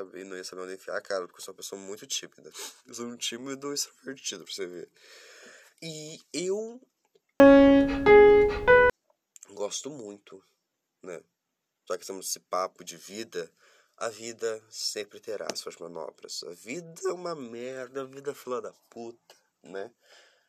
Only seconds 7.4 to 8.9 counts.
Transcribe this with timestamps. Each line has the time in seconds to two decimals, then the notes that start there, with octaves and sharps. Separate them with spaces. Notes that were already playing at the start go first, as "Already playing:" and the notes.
Already playing: C#4
8.06 G#4
8.68 B4